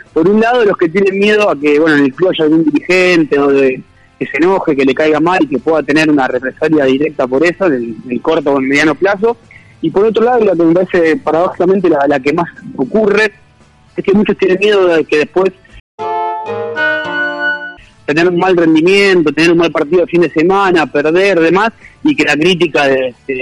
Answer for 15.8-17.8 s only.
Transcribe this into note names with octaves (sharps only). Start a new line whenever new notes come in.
F4 G#4 A4 D5
A2 G#3 A#4 D#5
B2 D#4 D5 F#6
F3 D4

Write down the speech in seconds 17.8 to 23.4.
tener un mal rendimiento, tener un mal partido de fin de semana, perder, demás, y que la crítica de,